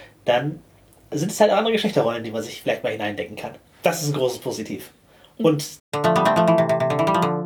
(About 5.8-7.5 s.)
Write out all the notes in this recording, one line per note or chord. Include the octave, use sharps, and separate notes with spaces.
D3
F3 A3
G3 B3
A3 C4
F3 A3
E3
C3
C3
C3
D3
E3
G3
F3
D3